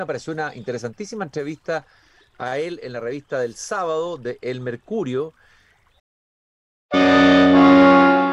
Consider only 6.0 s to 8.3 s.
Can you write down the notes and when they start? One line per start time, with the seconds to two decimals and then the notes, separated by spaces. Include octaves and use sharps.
6.93 F#2 D5 D#5 F#5
7.53 F#3 C#4 F4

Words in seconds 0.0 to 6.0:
Apareció una interesantísima entrevista a él en la revista del sábado de El Mercurio.